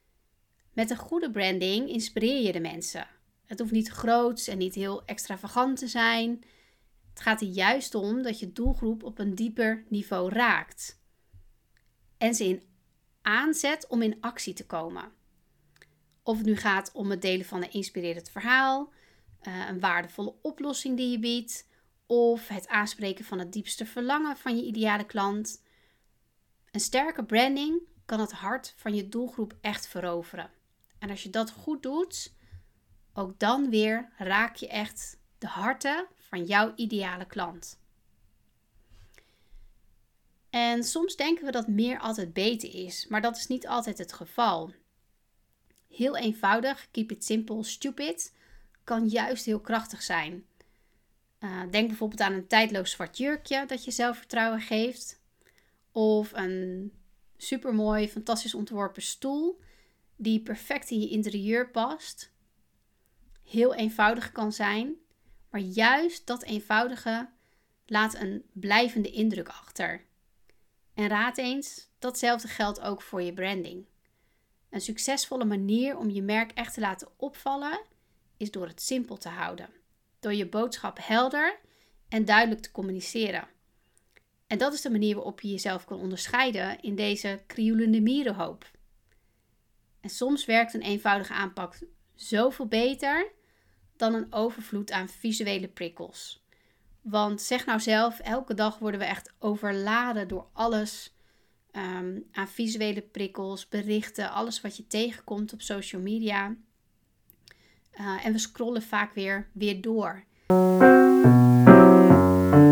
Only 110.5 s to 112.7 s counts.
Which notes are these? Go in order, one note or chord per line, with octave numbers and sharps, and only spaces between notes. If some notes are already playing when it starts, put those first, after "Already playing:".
Already playing: F#3
C4 F#4 C5
B2
F#3 C4 E4 G4
F#2
D3